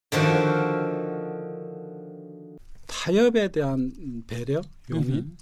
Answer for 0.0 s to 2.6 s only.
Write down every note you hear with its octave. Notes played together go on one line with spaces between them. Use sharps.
D3 D#3 F3 F#4